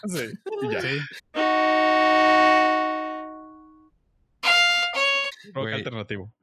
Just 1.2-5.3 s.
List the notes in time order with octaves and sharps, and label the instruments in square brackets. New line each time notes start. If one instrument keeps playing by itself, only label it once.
[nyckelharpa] D#4 F#4
[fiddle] F5
C#5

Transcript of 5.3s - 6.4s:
Rock Wey, alternativo.